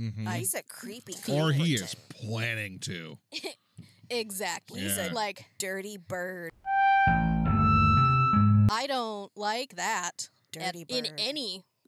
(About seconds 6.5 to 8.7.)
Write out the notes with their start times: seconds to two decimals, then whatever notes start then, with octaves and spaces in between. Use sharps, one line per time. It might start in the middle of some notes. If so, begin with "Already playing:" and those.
6.67 G5
7.07 A1
7.46 G1 D#2 A3 E6
7.97 C3
8.33 G#2 G#3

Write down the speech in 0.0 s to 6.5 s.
Mhm. I He's a creepy. Or he is planning to. exactly He's a- like dirty bird.